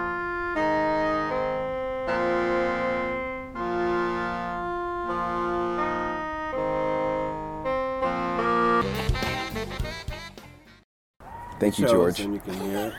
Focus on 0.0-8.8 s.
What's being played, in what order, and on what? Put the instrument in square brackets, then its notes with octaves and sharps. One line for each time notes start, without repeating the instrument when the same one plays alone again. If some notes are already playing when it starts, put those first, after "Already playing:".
Already playing: [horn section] A#2 F3 F4
G#2 D#3 D#4
C4
A#2 F3
A#2 F3 F4
A#2 F3
D#4
G#2 D#3 C4
C4
A#2 F3 C4
A#3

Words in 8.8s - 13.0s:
Thank you, George. And you can hear.